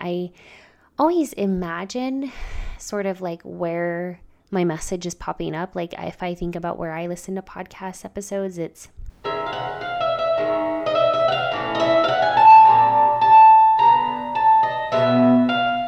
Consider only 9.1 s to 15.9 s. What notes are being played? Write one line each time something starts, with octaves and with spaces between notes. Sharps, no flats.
D#3 G#3 C#4 E5
F5
F#5
F5
E5
E5
D#3 G#3 C#4
D#5
E5
E5
F#5
F5
A2 E3 C#4
D#5
E5
F5
F#5
G#5
A5
G#5
A#2 G3 C4 A5
A5
D3 G3 B3 A#5
A5
D#5
B2 G#3 B3 E5
F5